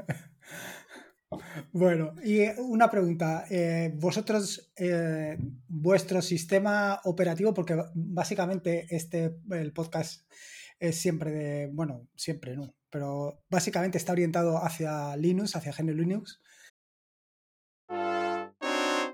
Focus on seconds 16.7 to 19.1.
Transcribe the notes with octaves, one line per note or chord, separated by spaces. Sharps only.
G2 F4 A4
C4 D4 D#4 F#4 C5 C#5